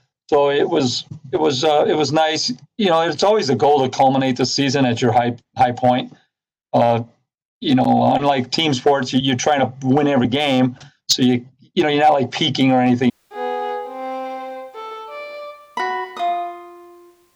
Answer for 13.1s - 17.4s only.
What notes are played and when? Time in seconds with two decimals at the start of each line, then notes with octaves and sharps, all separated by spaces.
13.33 B3 G#4
13.88 C4 C5
14.75 A4
15.09 D5
15.77 F#4 B5
16.17 F4 D#6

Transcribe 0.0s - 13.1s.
So it was it was uh, it was nice. You know, it's always the goal to culminate the season at your high high point. Uh, you know, unlike team sports, you, are trying to win every game. So you, you know, you're not like peaking or anything.